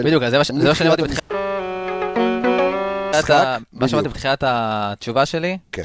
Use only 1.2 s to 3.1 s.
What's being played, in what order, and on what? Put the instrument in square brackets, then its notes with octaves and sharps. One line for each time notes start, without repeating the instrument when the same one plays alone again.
[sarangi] G3 [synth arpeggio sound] G#4
[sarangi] F#3
[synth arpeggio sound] G#4
G#4
[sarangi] F#3 [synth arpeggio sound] A#3 A#4
[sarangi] F#3 [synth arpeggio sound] B3 B4
[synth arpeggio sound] C#4 C#5
[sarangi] G3